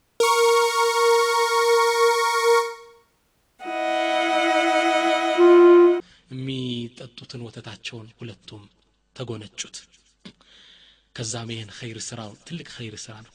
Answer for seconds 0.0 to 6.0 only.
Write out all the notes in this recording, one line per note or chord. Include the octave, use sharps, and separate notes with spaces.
A#4 C#6
E4 D#5 F#5
F4